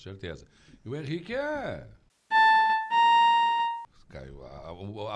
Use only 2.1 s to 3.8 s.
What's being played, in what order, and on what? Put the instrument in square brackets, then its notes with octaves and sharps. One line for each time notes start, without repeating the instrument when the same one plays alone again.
[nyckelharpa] A5
A#5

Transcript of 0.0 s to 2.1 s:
certeza. E o Henrique é.